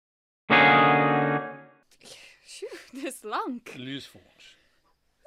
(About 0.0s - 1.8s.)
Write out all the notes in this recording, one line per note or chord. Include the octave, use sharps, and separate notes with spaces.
D3 A#3 C#4 D#4 F#4 G#4